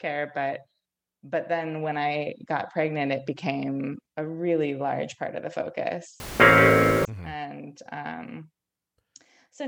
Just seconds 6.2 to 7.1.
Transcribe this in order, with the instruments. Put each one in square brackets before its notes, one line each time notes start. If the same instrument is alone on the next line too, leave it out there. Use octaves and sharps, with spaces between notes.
[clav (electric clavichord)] A1 A#3 C4 C#4 F5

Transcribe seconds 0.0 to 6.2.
care, but but then when I got pregnant, it became a really large part of the focus.